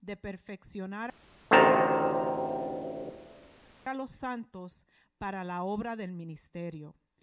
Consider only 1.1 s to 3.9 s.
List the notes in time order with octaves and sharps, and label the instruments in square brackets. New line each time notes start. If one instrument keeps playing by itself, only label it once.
[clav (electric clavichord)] A1 D2 C3 D#3 A5 A#5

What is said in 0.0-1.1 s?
de perfeccionar